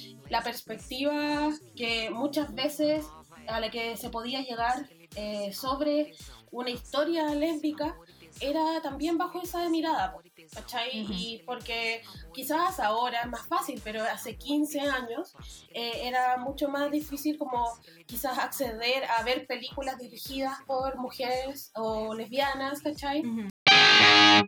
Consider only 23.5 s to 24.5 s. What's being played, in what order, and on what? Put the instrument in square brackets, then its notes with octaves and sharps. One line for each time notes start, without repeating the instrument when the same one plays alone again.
[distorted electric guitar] G#4 G5
G#2 G#4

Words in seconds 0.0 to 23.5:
la perspectiva que muchas veces a la que se podía llegar eh, sobre una historia lésbica era también bajo esa mirada, ¿cachai? Y porque quizás ahora es más fácil, pero hace 15 años eh, era mucho más difícil como quizás acceder a ver películas dirigidas por mujeres o lesbianas, ¿cachai?